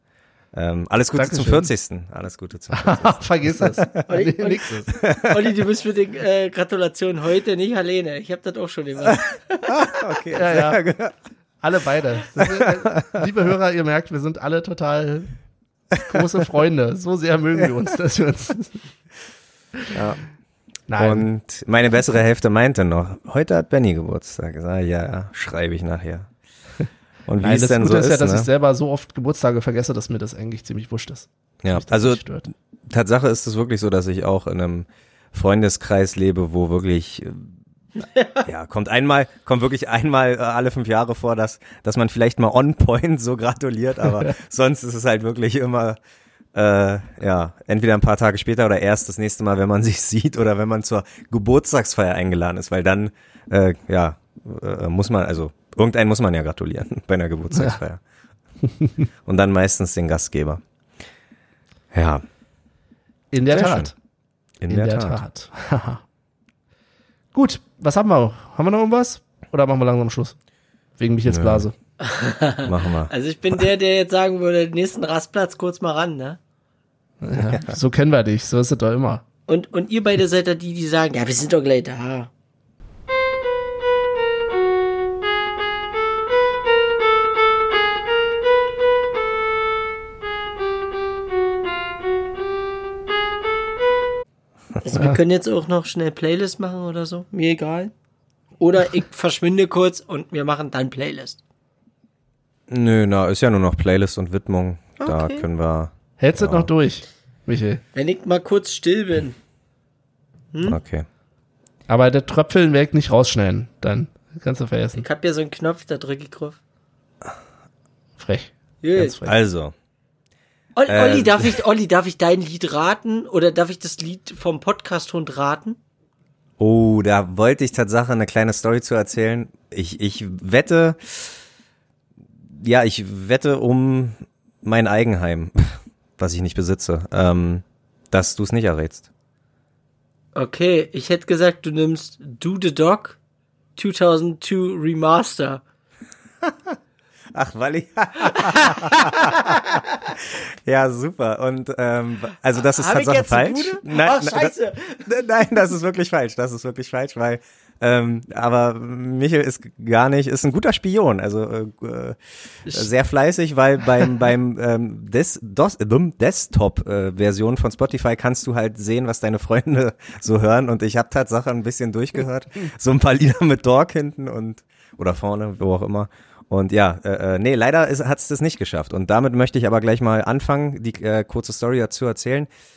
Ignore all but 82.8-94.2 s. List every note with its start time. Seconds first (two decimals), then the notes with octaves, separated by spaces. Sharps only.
83.08 C5
83.43 B4
83.79 B4
84.15 A#4
84.50 F#4
85.22 G#4
85.58 G#4
85.93 A4
86.29 B4
86.65 A#4
87.00 A4
87.36 A4
87.71 G#4
88.07 A#4
88.43 B4
88.79 B4
89.15 A4
90.22 G#4
90.57 G4
90.92 G4
91.28 F#4
91.64 F4
92.00 F#4
92.35 G4
93.07 G#4
93.43 A4
93.78 B4